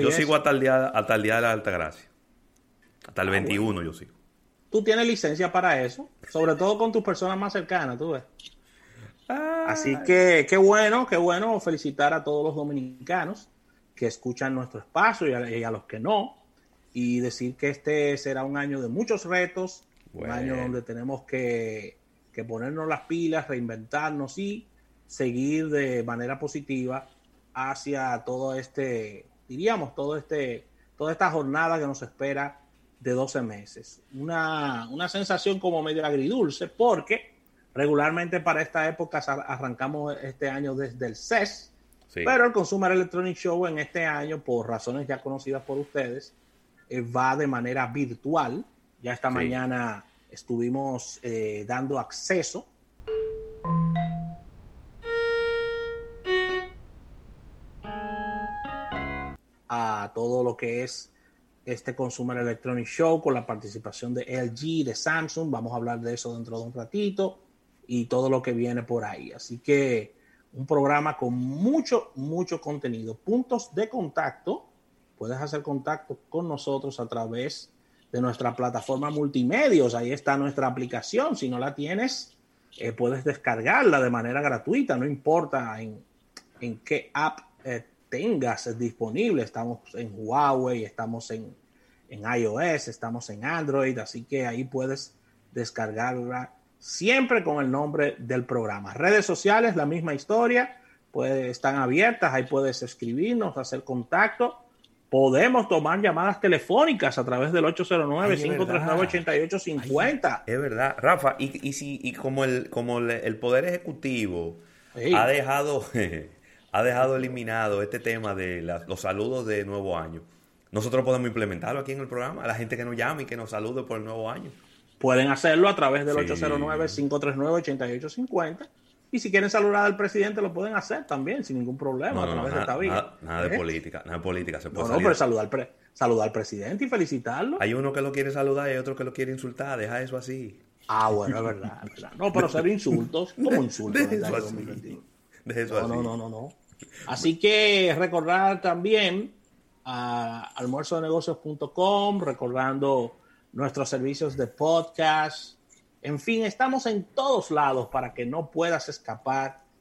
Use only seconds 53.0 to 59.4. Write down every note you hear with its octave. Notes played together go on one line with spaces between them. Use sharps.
A4
E3
F5
A#4
F#4
G#3 A3 G#5
C#4 D#5
C#2 B4 C#5 E5 F#5 C6 B6